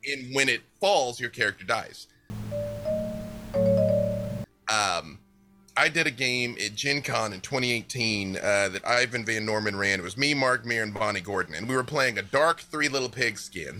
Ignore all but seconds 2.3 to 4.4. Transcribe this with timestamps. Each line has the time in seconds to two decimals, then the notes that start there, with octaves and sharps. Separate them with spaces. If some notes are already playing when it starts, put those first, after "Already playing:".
Already playing: A2 E3 G#3
2.51 D5
2.85 B2 F#3 A3 D#5
3.54 A2 F#3 A3 C#5
3.66 C#5
3.77 D#5
3.89 D5
4.23 C3 D#3 G#3